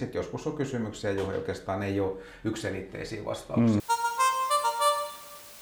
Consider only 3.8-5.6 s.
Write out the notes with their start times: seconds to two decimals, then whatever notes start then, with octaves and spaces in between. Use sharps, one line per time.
3.89 A#4
4.04 A#4
4.19 C5
4.50 D5
4.64 A#4
4.80 D5